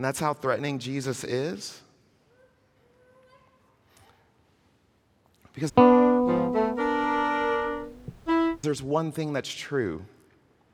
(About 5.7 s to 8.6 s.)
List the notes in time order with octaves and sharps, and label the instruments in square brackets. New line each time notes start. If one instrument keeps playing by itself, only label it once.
[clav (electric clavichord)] B3 [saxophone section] D4
[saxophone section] G#2 F3
A3
D4 A#4
E4